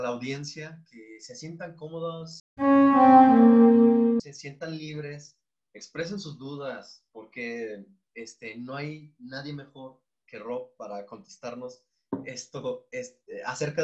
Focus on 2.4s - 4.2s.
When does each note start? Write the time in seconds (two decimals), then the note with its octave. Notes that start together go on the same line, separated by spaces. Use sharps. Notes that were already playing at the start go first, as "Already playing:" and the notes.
2.59 C#4
2.96 C4
3.32 A#3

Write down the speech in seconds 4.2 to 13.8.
se sientan libres, expresen sus dudas, porque este, no hay nadie mejor que Rob para contestarnos esto, este, acerca